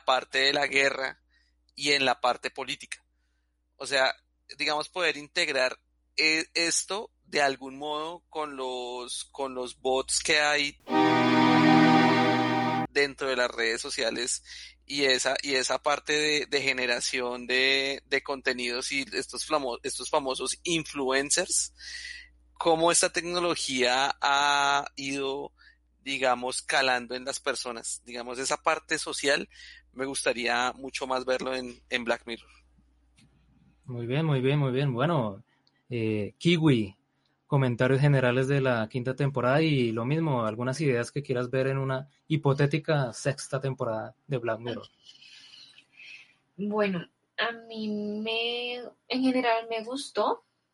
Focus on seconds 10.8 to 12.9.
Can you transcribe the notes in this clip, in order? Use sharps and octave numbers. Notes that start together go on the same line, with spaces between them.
B2 E3 B3 D#4 G4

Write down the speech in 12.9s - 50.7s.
dentro de las redes sociales y esa, y esa parte de, generación de, contenidos y estos famosos influencers, cómo esta tecnología ha ido, digamos, calando en las personas. Digamos, esa parte social me gustaría mucho más verlo en, en Black Mirror. Muy bien, muy bien, muy bien. Bueno, eh, Kiwi, comentarios generales de la quinta temporada y lo mismo, algunas ideas que quieras ver en una hipotética sexta temporada de Black Mirror. Bueno, a mí me, en general me gustó.